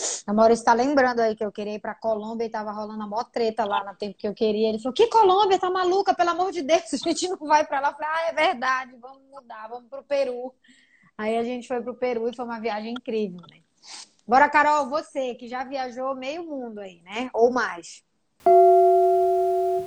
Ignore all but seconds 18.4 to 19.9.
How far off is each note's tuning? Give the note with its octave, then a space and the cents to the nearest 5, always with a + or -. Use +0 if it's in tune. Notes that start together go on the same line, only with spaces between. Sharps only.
F#4 +10 F5 -25